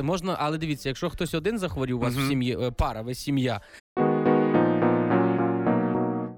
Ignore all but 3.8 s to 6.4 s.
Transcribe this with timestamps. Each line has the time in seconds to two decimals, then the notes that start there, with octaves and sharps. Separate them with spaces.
3.97 D#3 G#3 B3 F#4
4.25 D#3 G#3 B3 F#4
4.54 A#2 F3 B3 D#4
4.81 A#2 F3 B3 D#4
5.10 A#2 F#3 C#4 F4
5.38 A#2 F#3 C#4 F4
5.66 B2 F#3 A#3 D#4
5.94 B2 F#3 A#3 D#4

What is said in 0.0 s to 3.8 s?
Можна, але дивіться, якщо хтось один захворів у вас в сім'ї, е, пара, ви сім'я,